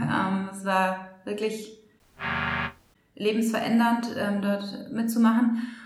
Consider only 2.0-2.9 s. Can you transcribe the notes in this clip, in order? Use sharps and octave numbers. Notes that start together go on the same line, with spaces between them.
E2 C3 D#3 F#3 A#3